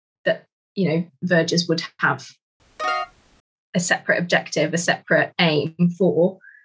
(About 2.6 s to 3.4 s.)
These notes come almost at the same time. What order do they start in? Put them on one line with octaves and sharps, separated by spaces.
D#5 F#4 F5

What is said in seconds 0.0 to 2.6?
that, you know verges would have